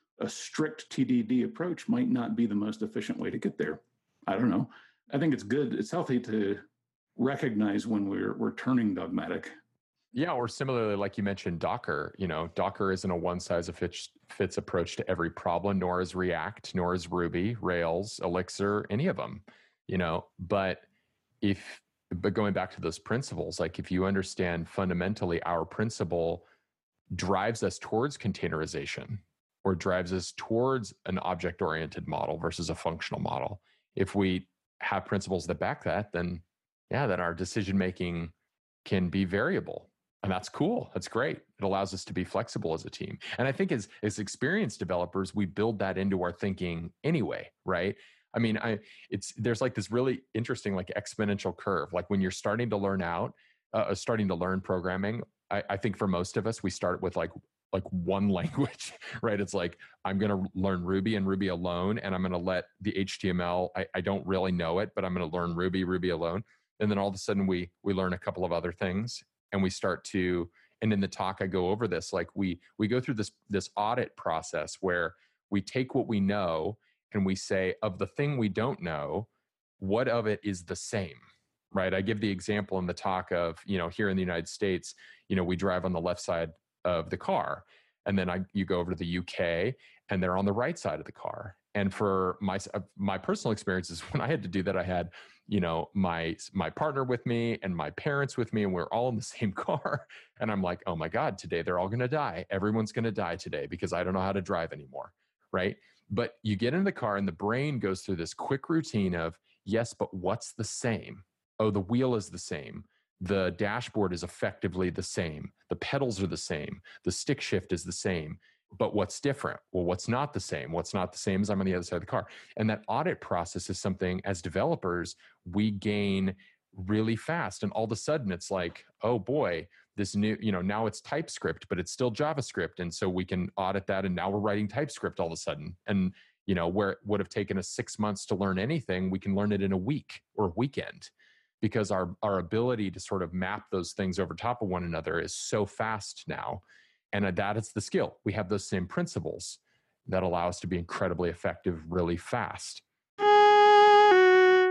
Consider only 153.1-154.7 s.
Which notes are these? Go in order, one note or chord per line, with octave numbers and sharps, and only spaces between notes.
G#4
F#4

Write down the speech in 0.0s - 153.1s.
a strict TDD approach might not be the most efficient way to get there. I don't know. I think it's good. It's healthy to recognize when we're we're turning dogmatic. Yeah, or similarly, like you mentioned, Docker. You know, Docker isn't a one size fits approach to every problem, nor is React, nor is Ruby, Rails, Elixir, any of them. You know, but if but going back to those principles, like if you understand fundamentally our principle drives us towards containerization or drives us towards an object oriented model versus a functional model. If we have principles that back that, then yeah, then our decision making can be variable. And that's cool. That's great. It allows us to be flexible as a team. And I think as as experienced developers, we build that into our thinking anyway, right? I mean, I it's there's like this really interesting like exponential curve. Like when you're starting to learn out, uh, starting to learn programming, I, I, think for most of us, we start with like like one language, right? It's like I'm going to learn Ruby and Ruby alone, and I'm going to let the HTML. I, I don't really know it, but I'm going to learn Ruby, Ruby alone, and then all of a sudden we we learn a couple of other things, and we start to. And in the talk, I go over this. Like we we go through this this audit process where we take what we know and we say of the thing we don't know, what of it is the same right i give the example in the talk of you know here in the united states you know we drive on the left side of the car. And then I, you go over to the UK and they're on the right side of the car. And for my my personal experiences, when I had to do that, I had you know my my partner with me and my parents with me, and we we're all in the same car. And I'm like, oh my god, today they're all going to die. Everyone's going to die today because I don't know how to drive anymore, right? But you get in the car, and the brain goes through this quick routine of yes, but what's the same? Oh, the wheel is the same the dashboard is effectively the same. The pedals are the same. The stick shift is the same. But what's different? Well, what's not the same? What's not the same as I'm on the other side of the car? And that audit process is something as developers we gain really fast. And all of a sudden it's like, oh boy, this new, you know, now it's TypeScript, but it's still JavaScript. And so we can audit that. And now we're writing TypeScript all of a sudden. And, you know, where it would have taken us six months to learn anything, we can learn it in a week or a weekend because our our ability to sort of map those things over top of one another is so fast now. And that is the skill. We have those same principles that allow us to be incredibly effective really fast.